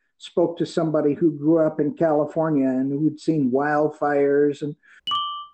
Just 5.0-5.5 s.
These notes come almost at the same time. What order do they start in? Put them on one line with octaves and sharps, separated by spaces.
F#7 D6 G7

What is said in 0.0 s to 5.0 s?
spoke to somebody who grew up in California and who'd seen wildfires and